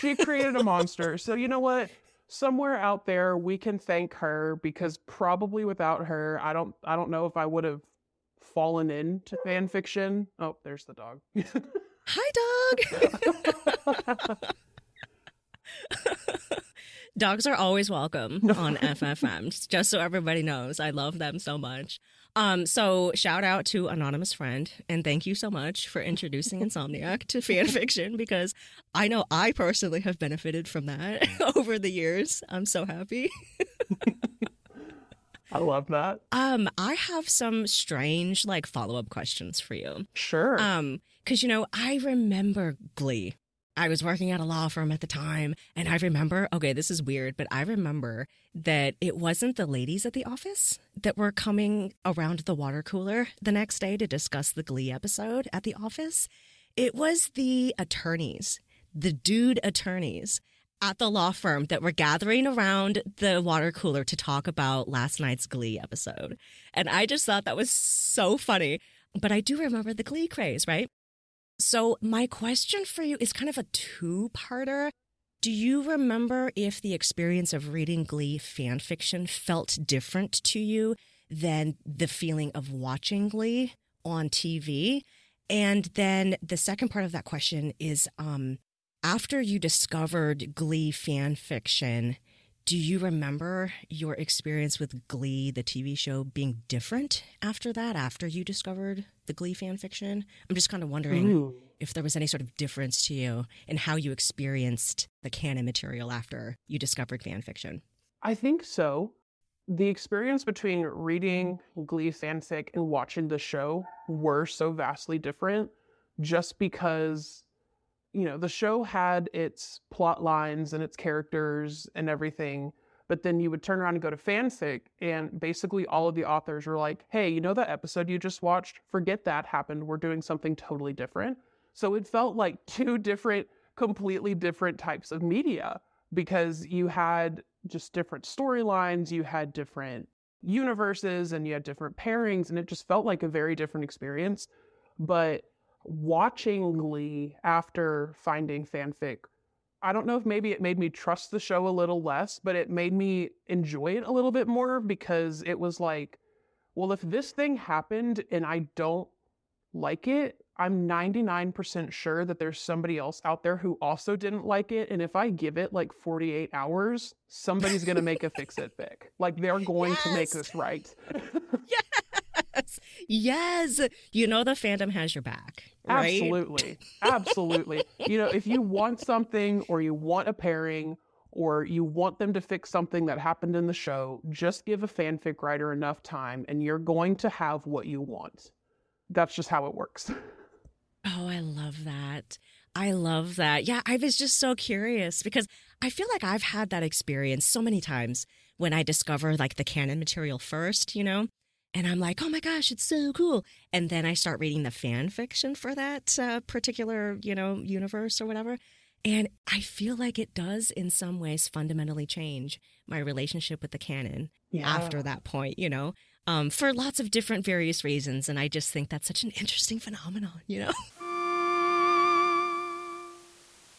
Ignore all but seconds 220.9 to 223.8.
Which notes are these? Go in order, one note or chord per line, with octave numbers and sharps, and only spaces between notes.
F4 D6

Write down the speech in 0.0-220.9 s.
she created a monster. So you know what? Somewhere out there we can thank her because probably without her, I don't I don't know if I would have fallen into fan fiction. Oh, there's the dog. Hi, dog. Dogs are always welcome on FFM, just so everybody knows. I love them so much. Um, so shout out to anonymous friend, and thank you so much for introducing Insomniac to fan fiction because I know I personally have benefited from that over the years. I'm so happy. I love that. Um, I have some strange like follow up questions for you. Sure. Um, because you know, I remember Glee. I was working at a law firm at the time, and I remember, okay, this is weird, but I remember that it wasn't the ladies at the office that were coming around the water cooler the next day to discuss the Glee episode at the office. It was the attorneys, the dude attorneys at the law firm that were gathering around the water cooler to talk about last night's Glee episode. And I just thought that was so funny. But I do remember the Glee craze, right? So, my question for you is kind of a two parter. Do you remember if the experience of reading Glee fan fiction felt different to you than the feeling of watching Glee on TV? And then the second part of that question is um, after you discovered Glee fan fiction, do you remember your experience with Glee, the TV show, being different after that, after you discovered the Glee fan fiction? I'm just kind of wondering Ooh. if there was any sort of difference to you in how you experienced the canon material after you discovered fan fiction. I think so. The experience between reading Glee fanfic and watching the show were so vastly different just because you know, the show had its plot lines and its characters and everything, but then you would turn around and go to fanfic, and basically all of the authors were like, hey, you know that episode you just watched? Forget that happened. We're doing something totally different. So it felt like two different, completely different types of media because you had just different storylines, you had different universes, and you had different pairings, and it just felt like a very different experience. But watching Glee after finding fanfic, I don't know if maybe it made me trust the show a little less, but it made me enjoy it a little bit more because it was like, well, if this thing happened and I don't like it, I'm 99% sure that there's somebody else out there who also didn't like it. And if I give it like 48 hours, somebody's going to make a fix it fic. Like they're going yes. to make this right. yes. Yes. You know, the fandom has your back. Right? Absolutely. Absolutely. you know, if you want something or you want a pairing, or you want them to fix something that happened in the show, just give a fanfic writer enough time and you're going to have what you want. That's just how it works. Oh, I love that. I love that. Yeah, I was just so curious because I feel like I've had that experience so many times when I discover like the canon material first, you know? And I'm like, oh my gosh, it's so cool. And then I start reading the fan fiction for that uh, particular, you know, universe or whatever. And I feel like it does in some ways fundamentally change my relationship with the canon yeah. after that point, you know? um, for lots of different various reasons. And I just think that's such an interesting phenomenon, you know?